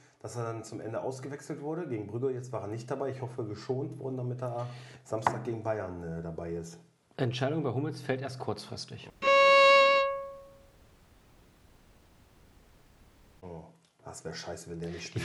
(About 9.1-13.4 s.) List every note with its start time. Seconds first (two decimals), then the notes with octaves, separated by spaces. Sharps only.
9.23 C#5